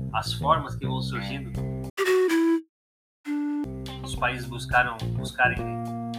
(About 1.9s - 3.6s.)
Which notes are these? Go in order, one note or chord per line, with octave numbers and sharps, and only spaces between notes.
G4
F#4
E4
D4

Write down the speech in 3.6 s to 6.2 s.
os países buscaram, buscarem